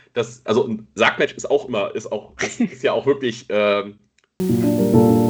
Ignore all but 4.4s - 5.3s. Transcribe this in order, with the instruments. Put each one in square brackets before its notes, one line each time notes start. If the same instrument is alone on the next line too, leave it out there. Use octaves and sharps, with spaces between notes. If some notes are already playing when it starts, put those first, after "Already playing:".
Already playing: [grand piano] F#3
A#2
D4
G3 A#4
A#2 A4
D4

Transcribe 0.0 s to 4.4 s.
das, also ein Sargmatch ist auch immer, ist auch, ist, ist ja auch wirklich, ähm,